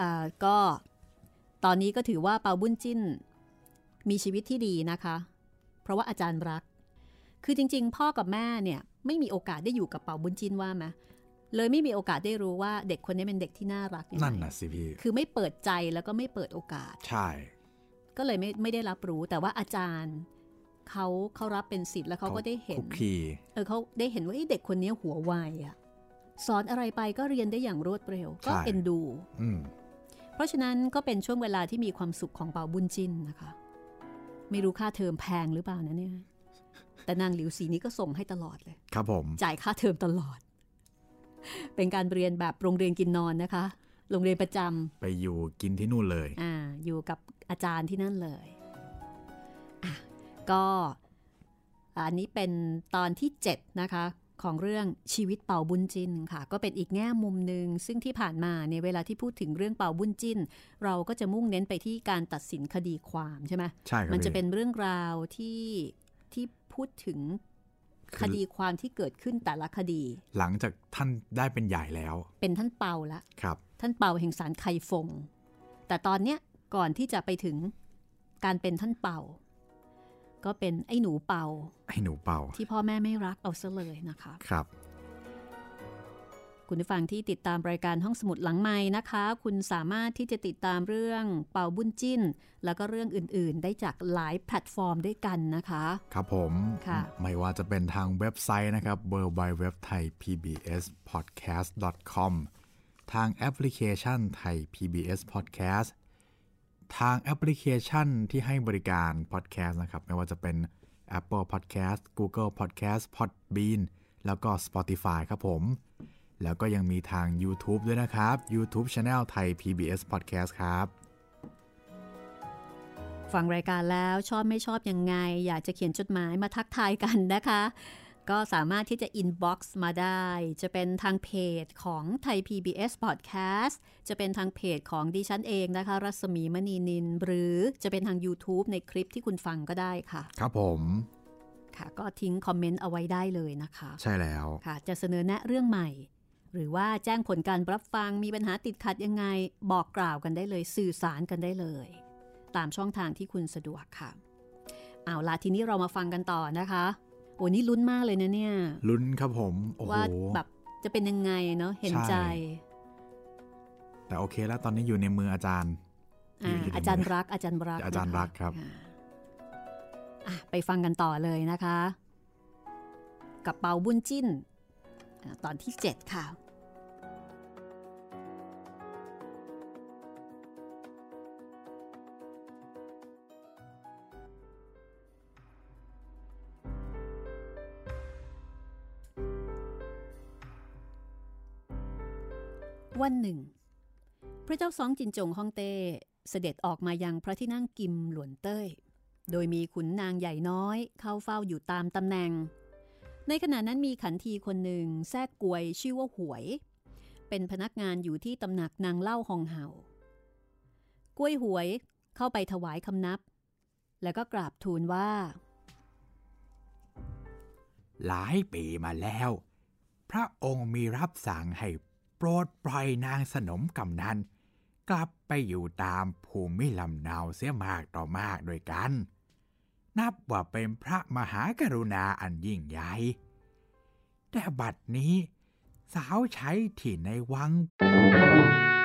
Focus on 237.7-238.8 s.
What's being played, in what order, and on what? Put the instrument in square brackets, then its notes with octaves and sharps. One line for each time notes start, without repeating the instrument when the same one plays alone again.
[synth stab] G2 [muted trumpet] A4
[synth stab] G2
A2
G2
[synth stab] F#2 A2 [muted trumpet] F#4
[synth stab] D3 F#3
C3 D#3
A#2 D3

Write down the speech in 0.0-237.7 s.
ก็ตอนนี้ก็ถือว่าเปาบุญจิ้นมีชีวิตที่ดีนะคะเพราะว่าอาจารย์รักคือจริง ๆ พ่อกับแม่เนี่ยไม่มีโอกาสได้อยู่กับเปาบุญจิ้นว่าไหมเลยไม่มีโอกาสได้รู้ว่าเด็กคนนี้เป็นเด็กที่น่ารักยังไงนั่นน่ะสิพี่คือไม่เปิดใจแล้วก็ไม่เปิดโอกาส ใช่ก็เลยไม่ไม่ได้รับรู้แต่ว่าอาจารย์เขาเขารับเป็นสิทธิ์แล้วเขาก็ได้เห็นคุกคีเออเขาได้เห็นว่าเอ้ยเด็กคนนี้หัวไวอะสอนอะไรไปก็เรียนได้อย่างรวดเร็ว ก็เอ็นดูอืมเพราะฉะนั้นก็เป็นช่วงเวลาที่มีความสุขของเปาบุญจินนะคะไม่รู้ค่าเทอมแพงหรือเปล่านะเนี่ยแต่นางหลิวสีนี้ก็ส่งให้ตลอดเลย ครับผม จ่ายค่าเทอมตลอดเป็นการเรียนแบบโรงเรียนกินนอนนะคะโรงเรียนประจำไปอยู่กินที่นู่นเลย อ่า อยู่กับอาจารย์ที่นั่นเลยอะก็อันนี้เป็น ตอนที่ 7 นะคะ ของเรื่องชีวิตเป่าบุญจินค่ะ ก็เป็นอีกแง่มุมหนึ่งซึ่งที่ผ่านมาเนี่ยเวลาที่พูดถึงเรื่องเป่าบุญจินเราก็จะมุ่งเน้นไปที่การตัดสินคดีความใช่ไหมใช่ครับมันจะพี่เป็นเรื่องราวที่ที่พูดถึงคดีความที่เกิดขึ้นแต่ละคดีหลังจากท่านได้เป็นใหญ่แล้ว เป็นท่านเปาละครับ ท่านเปาแห่งสารไคฟงแต่ตอนเนี้ยก่อนที่จะไปถึงการเป็นท่านเปาก็เป็นไอ้หนูเปาไอ้หนูเปา ที่พ่อแม่ไม่รักเอาซะเลยนะคะ ครับคุณผู้ฟังที่ติดตามรายการห้องสมุดหลังไมค์นะคะ คุณสามารถที่จะติดตามเรื่องเปาบุ้นจิ้นแล้วก็เรื่องอื่น ๆ ได้จากหลายแพลตฟอร์มด้วยกันนะคะครับผม ค่ะไม่ว่าจะเป็นทางเว็บไซต์นะครับ w w w t h a i PBS podcast com ทางแอปพลิเคชันไทย PBS podcast ทางแอปพลิเคชันที่ให้บริการ podcast นะครับ ไม่ว่าจะเป็น Apple Podcast Google Podcast Podbean แล้วก็ Spotify ครับผม แล้วก็ยังมีทาง YouTube ด้วยนะครับ YouTube Channel ไทย PBS Podcast ครับ ฟังรายการแล้วชอบไม่ชอบยังไงอยากจะเขียนจดหมายมาทักทายกันนะคะ ก็สามารถที่จะ inbox มาได้ จะเป็นทางเพ จของไทย PBS Podcast จะเป็นทางเพจของดิฉันเองนะคะ รัศมีมณีนิน หรือจะเป็นทาง YouTube ในคลิปที่คุณฟังก็ได้ค่ะ ครับผม ค่ะ ก็ทิ้งคอมเมนต์เอาไว้ได้เลยนะคะ ใช่แล้วค่ะ จะเสนอแนะเรื่องใหม่หรือว่าแจ้งผลการรับฟังมีปัญหาติดขัดยังไงบอกกล่าวกันได้เลย สื่อสารกันได้เลยตามช่องทางที่คุณสะดวกค่ะเอาล่ะทีนี้เรามาฟังกันต่อนะคะโอ้นี่ลุ้นมากเลยนะเนี่ยลุ้นครับผมโอ้โหว่าแบบจะเป็นยังไงเนาะเห็นใจใช่แต่โอเคแล้วตอนนี้อยู่ในมืออาจารย์อ่าอยู่ในมือาจารย์รัก อาจารย์รัก อาจารย์นะคะรักครับอ่าอะไปฟังกันต่อเลยนะคะกับเปาบุญจิ้น อ่าตอนที่ 7 ค่ะ วันหนึ่งพระเจ้าซองจินจงฮ่องเต้เสด็จออกมายังพระที่นั่งกิมหลวนเต้ยโดยมีขุนนางใหญ่น้อยเข้าเฝ้าอยู่ตามตำแหน่งในขณะนั้นมีขันทีคนหนึ่งแทรกกวยชื่อว่าหวยเป็นพนักงานอยู่ที่ตำหนักนางเล่าหองเห่ากล้วยหวยเข้าไปถวายคำนับแล้วก็กราบทูลว่าหลายปีมาแล้วพระองค์มีรับสั่งให้โปรดปล่อยนางสนมกำนันกลับไปอยู่ตามภูมิลำเนาเสียมากต่อมากด้วยกันนับว่าเป็นพระมหากรุณาอันยิ่งใหญ่แต่บัดนี้สาวใช้ที่ในวัง